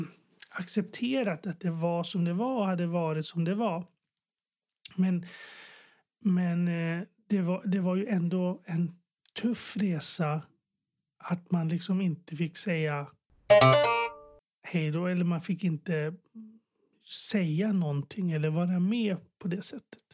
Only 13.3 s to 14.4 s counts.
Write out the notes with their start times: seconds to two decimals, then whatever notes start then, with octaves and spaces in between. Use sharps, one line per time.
13.50 G#3
13.61 C3
13.73 D4
13.84 A#3